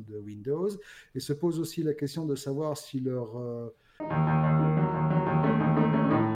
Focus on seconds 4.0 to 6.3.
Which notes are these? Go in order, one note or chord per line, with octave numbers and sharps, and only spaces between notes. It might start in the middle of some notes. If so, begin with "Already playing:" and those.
Already playing: D#4
D#2
D#2
D#2
D#3
F#3
D#2
F#3
D#2
A3 C#4
D#2 D#4
A3 D#4
A3 C#4
C#4
A2 D#4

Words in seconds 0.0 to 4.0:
de Windows et se posent aussi la question de savoir si leur, euh,